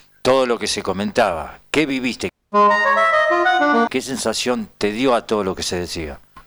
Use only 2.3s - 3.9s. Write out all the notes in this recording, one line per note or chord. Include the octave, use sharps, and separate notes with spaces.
G#3
A#5
C#5
E5
D#5
F4
F#5
D4
A#3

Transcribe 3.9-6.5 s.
¿Qué sensación te dio a todo lo que se decía?